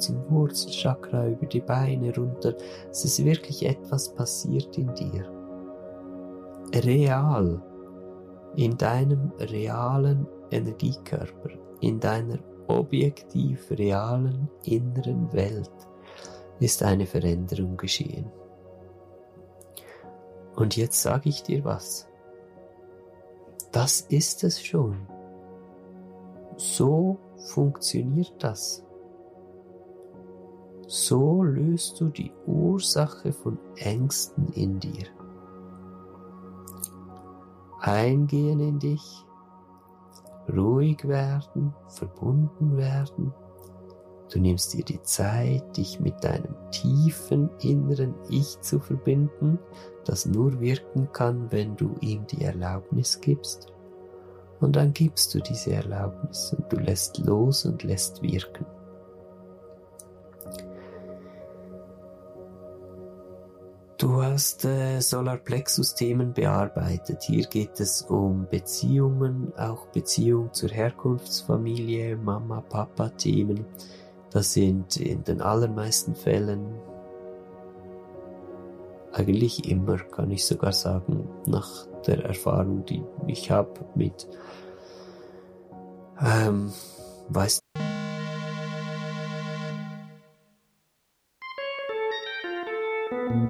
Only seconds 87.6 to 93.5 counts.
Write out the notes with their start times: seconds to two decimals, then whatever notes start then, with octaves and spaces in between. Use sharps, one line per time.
87.75 D#3 G#3
91.42 C6
91.58 C#5
91.89 A4
92.11 A#6
92.26 G5
92.44 F4
92.67 A4
93.12 B3
93.30 A#2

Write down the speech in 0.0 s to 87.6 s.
zum Wurzelchakra, über die Beine runter. Es ist wirklich etwas passiert in dir. Real. In deinem realen Energiekörper, in deiner objektiv realen inneren Welt ist eine Veränderung geschehen. Und jetzt sage ich dir was. Das ist es schon. So funktioniert das. So löst du die Ursache von Ängsten in dir. Eingehen in dich, ruhig werden, verbunden werden. Du nimmst dir die Zeit, dich mit deinem tiefen inneren Ich zu verbinden, das nur wirken kann, wenn du ihm die Erlaubnis gibst. Und dann gibst du diese Erlaubnis und du lässt los und lässt wirken. Du hast äh, Solarplexus-Themen bearbeitet. Hier geht es um Beziehungen, auch Beziehung zur Herkunftsfamilie, Mama, Papa-Themen. Das sind in den allermeisten Fällen eigentlich immer, kann ich sogar sagen, nach der Erfahrung, die ich habe mit, ähm, weiß